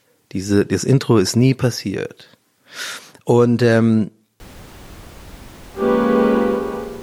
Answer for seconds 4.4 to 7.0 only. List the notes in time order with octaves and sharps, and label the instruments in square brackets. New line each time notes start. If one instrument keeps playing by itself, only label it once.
[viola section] F3 G#3 A#3 C#4 G4 B4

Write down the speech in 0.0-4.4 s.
Diese, das Intro ist nie passiert. Und ähm,